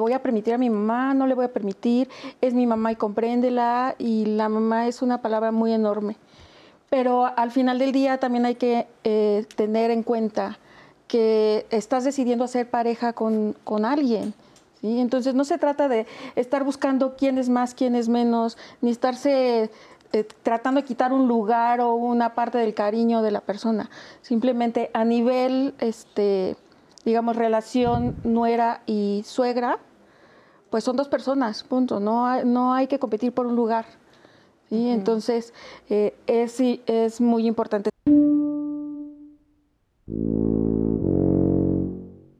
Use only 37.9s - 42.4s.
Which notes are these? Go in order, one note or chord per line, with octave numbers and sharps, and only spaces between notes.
D4
A1
F#1